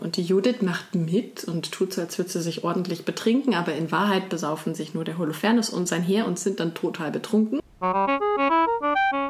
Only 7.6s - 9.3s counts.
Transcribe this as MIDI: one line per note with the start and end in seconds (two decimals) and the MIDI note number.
7.82 7.89 54
7.94 8.06 55
8.07 8.15 61
8.21 8.35 68
8.37 8.48 61
8.50 8.67 64
8.67 8.76 70
8.82 8.91 62
8.95 9.12 79
9.13 9.27 61